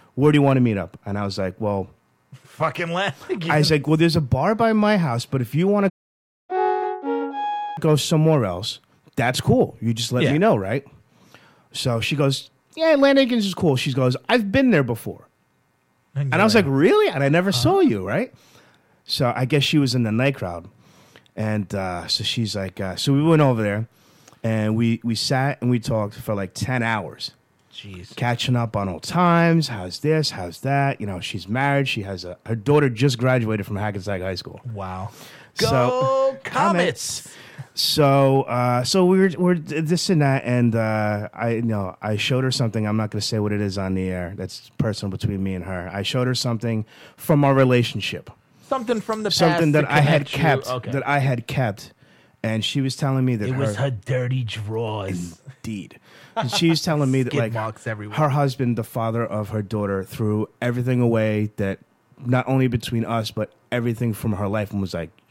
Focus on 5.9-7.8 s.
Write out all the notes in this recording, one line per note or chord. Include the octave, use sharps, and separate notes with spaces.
F#4 G#4
C#4 A#4
G#5